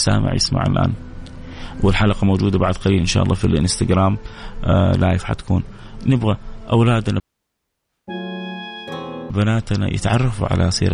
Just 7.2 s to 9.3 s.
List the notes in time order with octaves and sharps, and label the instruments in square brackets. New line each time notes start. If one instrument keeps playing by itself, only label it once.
[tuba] F#3 [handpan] A3 F4 [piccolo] G#5
[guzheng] E2 C4 [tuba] B2 [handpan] C#5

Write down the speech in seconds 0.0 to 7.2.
سامع يسمع الآن. والحلقة موجودة بعد قليل إن شاء الله في الإنستغرام. آه live حتكون. نبغى أولادنا